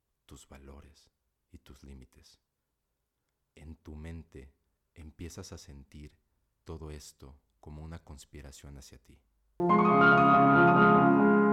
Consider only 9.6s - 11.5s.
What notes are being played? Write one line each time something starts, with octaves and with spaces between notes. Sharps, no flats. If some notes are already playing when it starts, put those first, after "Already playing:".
Already playing: F3
G#3 C6
C#6
D#6
C#3
F6
C#3
D#6
C#3 D#6
F3 F6
D#6
G#3 F6
C#3
G#3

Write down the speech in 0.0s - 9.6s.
tus valores y tus límites. En tu mente empiezas a sentir todo esto como una conspiración hacia ti.